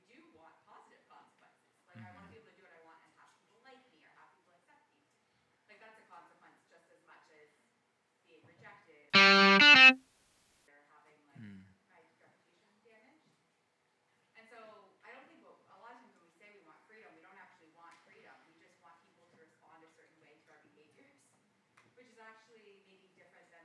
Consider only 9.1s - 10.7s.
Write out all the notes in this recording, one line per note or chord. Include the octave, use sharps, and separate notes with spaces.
G3
D4
C4